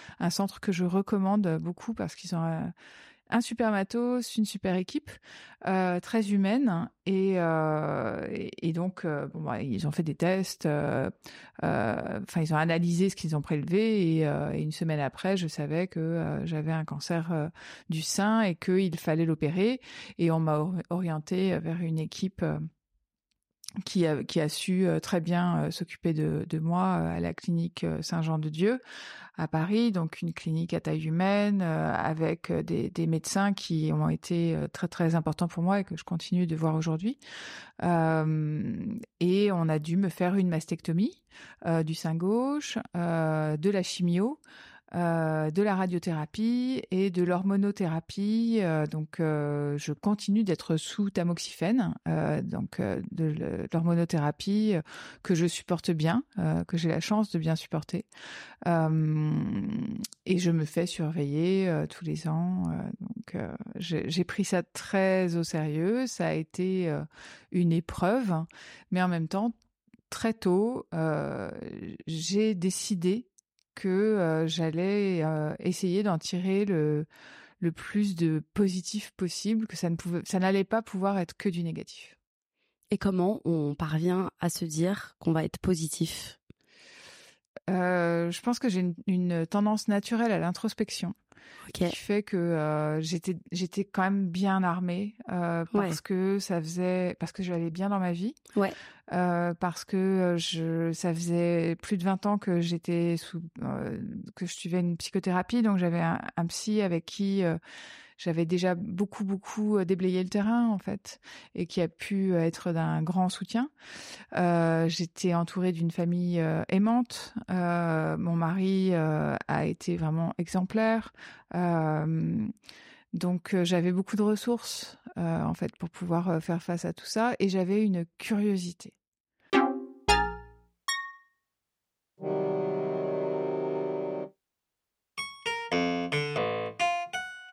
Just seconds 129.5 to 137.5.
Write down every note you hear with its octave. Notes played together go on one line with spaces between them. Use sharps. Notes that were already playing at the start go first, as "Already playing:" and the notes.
C4 C#4 F4 G4
A#1 G#4 G#5 A#5 F6 A6
C#6 A#6
C3 D#3 F#3 G3
C#6
A#4
F2
D3
A1
F4
F#5